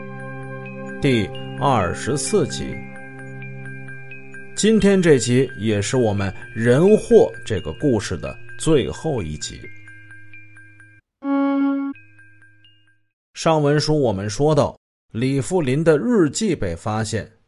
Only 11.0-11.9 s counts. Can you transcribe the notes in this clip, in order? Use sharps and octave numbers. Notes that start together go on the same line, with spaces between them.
C#4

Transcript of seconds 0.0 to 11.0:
第二十四集。今天这集也是我们人祸这个故事的最后一集。